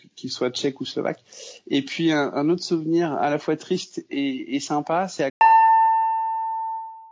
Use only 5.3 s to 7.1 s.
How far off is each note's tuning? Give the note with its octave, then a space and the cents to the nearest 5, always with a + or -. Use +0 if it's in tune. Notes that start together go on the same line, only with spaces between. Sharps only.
A5 +30